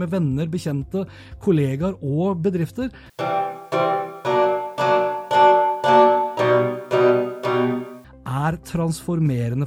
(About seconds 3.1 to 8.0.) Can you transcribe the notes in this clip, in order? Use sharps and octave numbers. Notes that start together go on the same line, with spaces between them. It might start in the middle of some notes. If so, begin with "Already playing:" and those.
E3 G3 C4
E3 G3 C4
F#3 A#3 D4
F#3 A#3 D4
F#3 A#3 D4
F#3 A#3 D4
B2 G3 B3 D#4
B2 G3 B3 D#4
B2 G3 B3 D#4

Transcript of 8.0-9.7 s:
er transformerende